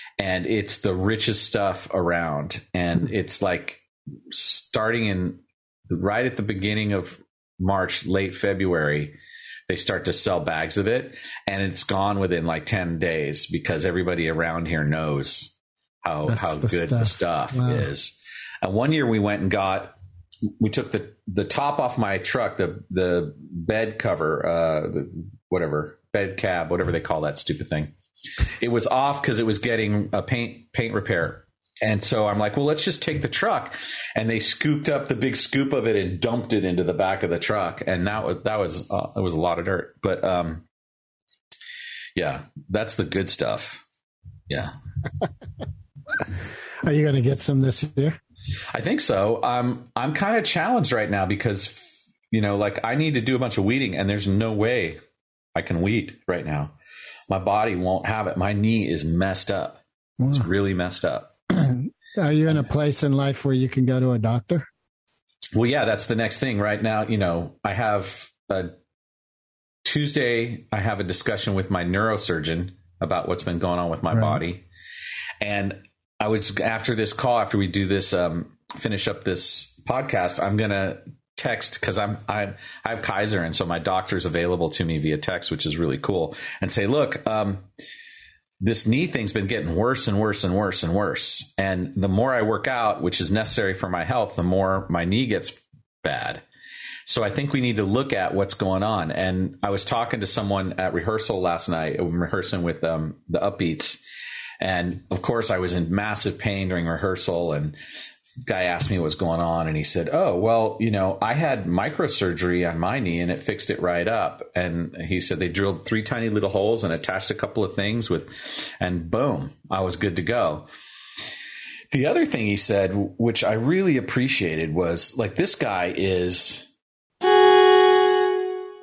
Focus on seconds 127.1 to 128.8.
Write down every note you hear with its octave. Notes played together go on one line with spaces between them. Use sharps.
F#4 G#4